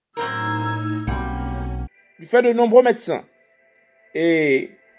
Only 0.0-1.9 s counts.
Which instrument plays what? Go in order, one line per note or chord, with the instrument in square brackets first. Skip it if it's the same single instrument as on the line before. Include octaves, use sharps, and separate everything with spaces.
[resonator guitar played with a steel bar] F#2 C4 A#4 [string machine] A2 D#4 [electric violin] E6 G#6
[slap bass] B1 B2 C4 [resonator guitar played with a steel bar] G3 [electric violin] A#3 [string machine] C#4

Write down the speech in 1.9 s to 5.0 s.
du fait de nombreux médecins. Et